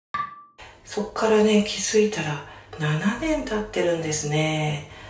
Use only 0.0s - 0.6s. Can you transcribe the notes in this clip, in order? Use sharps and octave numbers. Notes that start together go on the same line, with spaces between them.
D6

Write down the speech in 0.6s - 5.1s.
そっからね気づいたら7年経ってるんですね。